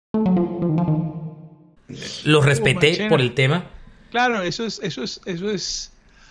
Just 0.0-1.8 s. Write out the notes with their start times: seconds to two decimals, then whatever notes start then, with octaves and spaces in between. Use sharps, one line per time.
0.14 A3
0.26 F#3
0.36 F3
0.62 F3
0.69 D#3
0.78 F3
0.88 D#3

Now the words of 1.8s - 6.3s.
los respeté por el tema. Claro, eso es, eso es, eso es,